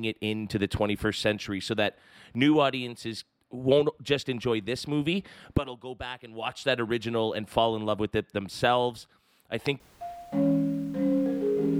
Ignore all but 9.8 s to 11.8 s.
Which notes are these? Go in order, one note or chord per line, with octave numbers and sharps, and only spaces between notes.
F5
E3 G#3 C#4 C#5
G3 C#4 C5
C5
A#4
G#4
E3 G#3 C#4 G4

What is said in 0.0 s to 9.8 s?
it into the 21st century so that new audiences won't just enjoy this movie, but will go back and watch that original and fall in love with it themselves. I think